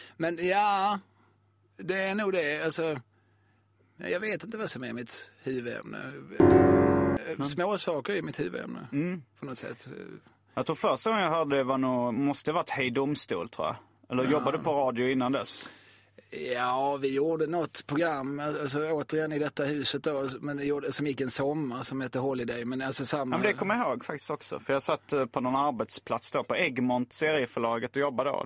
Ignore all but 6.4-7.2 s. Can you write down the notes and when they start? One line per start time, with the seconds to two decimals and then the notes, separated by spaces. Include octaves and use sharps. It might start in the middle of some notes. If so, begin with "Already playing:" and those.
Already playing: G#1 F#2 C#3 F#3 F4 F#4
6.50 F#4